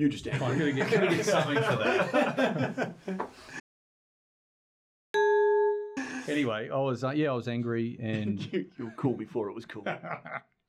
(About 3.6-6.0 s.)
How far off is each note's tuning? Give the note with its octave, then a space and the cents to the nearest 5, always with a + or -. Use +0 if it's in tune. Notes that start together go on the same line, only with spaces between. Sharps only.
G#4 +0 A5 +0